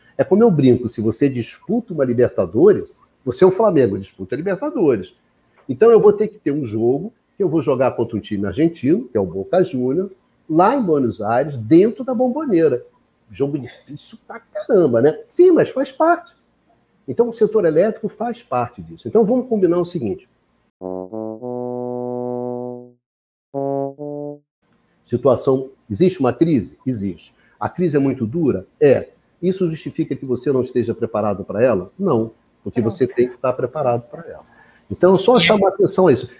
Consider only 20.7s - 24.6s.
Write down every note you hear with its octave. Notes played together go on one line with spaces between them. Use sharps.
F#2
A2
B2
C#3
D3